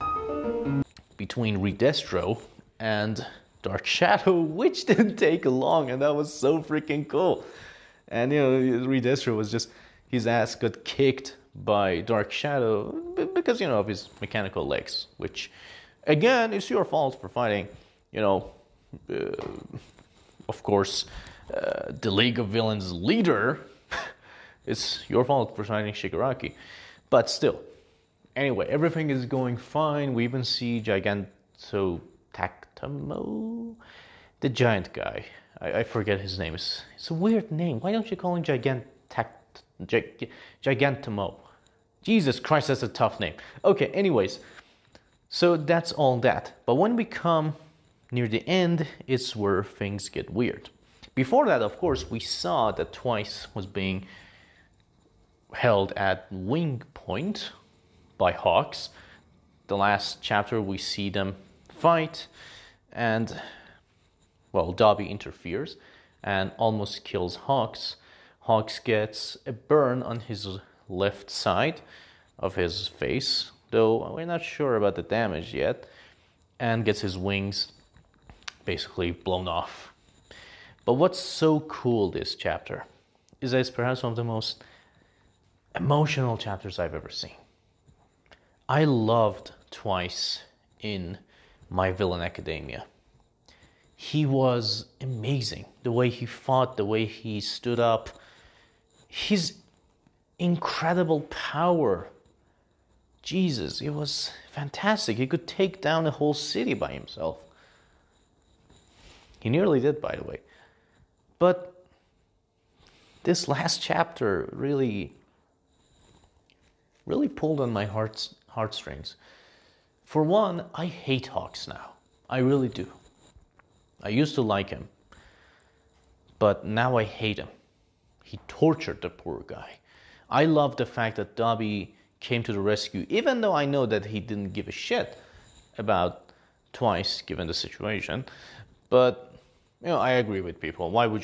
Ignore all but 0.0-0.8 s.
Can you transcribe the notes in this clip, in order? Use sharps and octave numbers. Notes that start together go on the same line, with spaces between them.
D#6
A4
D4
A#3
C#3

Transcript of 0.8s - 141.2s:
between Redestro and Dark Shadow, which didn't take long, and that was so freaking cool. And you know, Redestro was just his ass got kicked by Dark Shadow because you know of his mechanical legs, which again it's your fault for fighting. You know, uh, of course, uh, the League of Villains leader. it's your fault for fighting Shigaraki, but still. Anyway, everything is going fine. We even see Gigantotactomo, the giant guy. I, I forget his name. It's, it's a weird name. Why don't you call him Gigantac, Gig, Gigantomo? Jesus Christ, that's a tough name. Okay, anyways, so that's all that. But when we come near the end, it's where things get weird. Before that, of course, we saw that Twice was being held at Wing Point by Hawks. The last chapter, we see them fight, and well, Dabi interferes and almost kills Hawks. Hawks gets a burn on his left side of his face, though we're not sure about the damage yet, and gets his wings basically blown off. But what's so cool this chapter is that it's perhaps one of the most emotional chapters I've ever seen. I loved Twice in My Villain Academia. He was amazing. The way he fought, the way he stood up, his incredible power. Jesus, it was fantastic. He could take down a whole city by himself. He nearly did, by the way. But this last chapter really, really pulled on my heart's, heartstrings. For one, I hate Hawks now. I really do. I used to like him, but now I hate him. He tortured the poor guy. I love the fact that Dabi came to the rescue, even though I know that he didn't give a shit about Twice, given the situation. But, you know, I agree with people. Why would